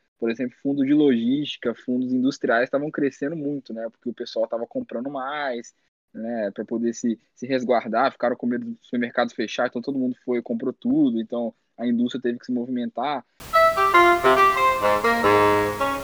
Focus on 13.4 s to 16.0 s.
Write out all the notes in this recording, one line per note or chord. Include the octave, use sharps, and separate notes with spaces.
E5
G4
F4
C3
G4
C5
G#2
A#3
G#2
C#4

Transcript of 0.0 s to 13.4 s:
Por exemplo, fundos de logística, fundos industriais estavam crescendo muito, né? Porque o pessoal estava comprando mais, né? Para poder se, se resguardar, ficaram com medo dos supermercados fechar, então todo mundo foi comprou tudo, então a indústria teve que se movimentar.